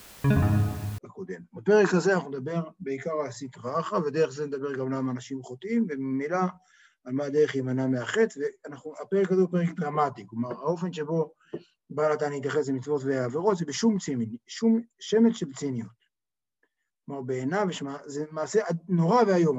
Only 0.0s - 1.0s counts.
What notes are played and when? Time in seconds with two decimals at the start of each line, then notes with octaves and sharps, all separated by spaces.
0.24 C#3
0.30 G#3
0.36 F2
0.42 G#2